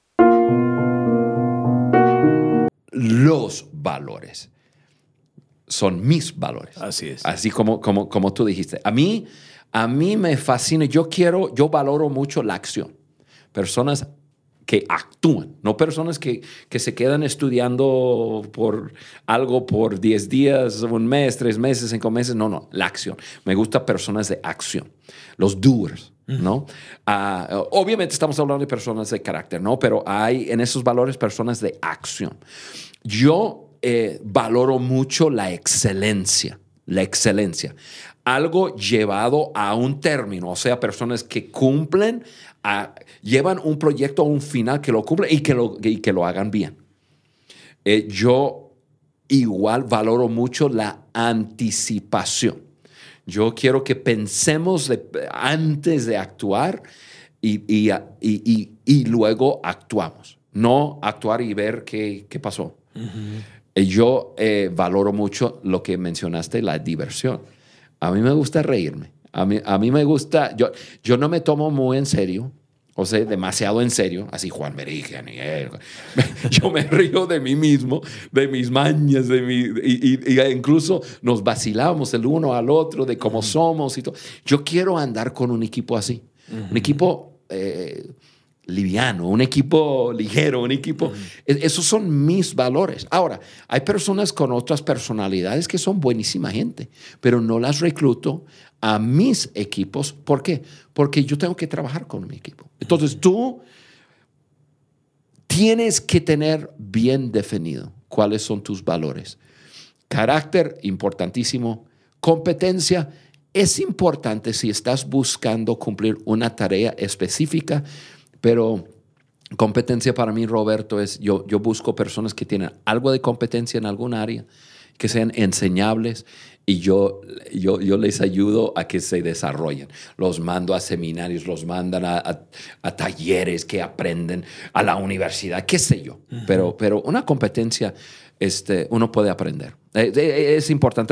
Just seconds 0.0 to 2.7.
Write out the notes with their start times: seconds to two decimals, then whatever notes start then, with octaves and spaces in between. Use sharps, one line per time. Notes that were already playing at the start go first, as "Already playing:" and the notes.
0.19 A#3 F4
0.48 B2
0.78 B2
1.06 A#3
1.35 B2
1.64 B2
1.93 A#3 F#4
2.23 D#3
2.52 A#3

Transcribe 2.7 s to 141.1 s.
los valores. Son mis valores. Así es. Así como, como, como tú dijiste. A mí, a mí me fascina, yo quiero, yo valoro mucho la acción. Personas que actúan, no personas que, que, se quedan estudiando por algo por 10 días, un mes, tres meses, cinco meses. No, no, la acción. Me gusta personas de acción, los doers. ¿no? Ah, obviamente estamos hablando de personas de carácter, ¿no? Pero hay en esos valores personas de acción. Yo eh, valoro mucho la excelencia, la excelencia. Algo llevado a un término, o sea, personas que cumplen, llevan un proyecto a un final que lo cumplen y que lo, que lo hagan bien. Eh, yo igual valoro mucho la anticipación. Yo quiero que pensemos antes de actuar y, y, luego actuamos, no actuar y ver qué, pasó. Eh, yo eh, valoro mucho lo que mencionaste, la diversión. A mí me gusta reírme. A mí, a mí me gusta, yo, yo no me tomo muy en serio, o sea, demasiado en serio, así Juan Merigen y Yo me río de mí mismo, de mis mañas, de mi, y, incluso nos vacilamos el uno al otro de cómo somos y todo. Yo quiero andar con un equipo así, un equipo eh, liviano, un equipo ligero, un equipo... E, esos son mis valores. Ahora, hay personas con otras personalidades que son buenísima gente, pero no las recluto a mis equipos. ¿Por qué? Porque yo tengo que trabajar con mi equipo. Entonces tú tienes que tener bien definido cuáles son tus valores. Carácter, importantísimo. Competencia, es importante si estás buscando cumplir una tarea específica, pero competencia para mí, Roberto, es yo, yo busco personas que tienen algo de competencia en algún área, que sean enseñables y yo, yo, yo, les ayudo a que se desarrollen. Los mando a seminarios, los mandan a, a, talleres que aprenden, a la universidad, qué sé yo. pero, pero una competencia este, uno puede aprender. Eh, eh, es importante.